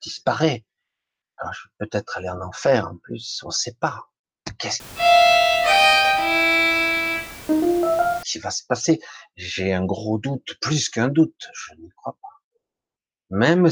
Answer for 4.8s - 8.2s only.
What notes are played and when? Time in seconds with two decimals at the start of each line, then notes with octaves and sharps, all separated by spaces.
4.98 E5 F5
5.64 D#5 G5
6.19 E4
7.49 D#4
7.62 F4
7.83 E5
7.99 F5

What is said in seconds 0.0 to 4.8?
disparais. Alors, je vais peut-être aller en enfer en plus, on ne sait pas. Qu'est-ce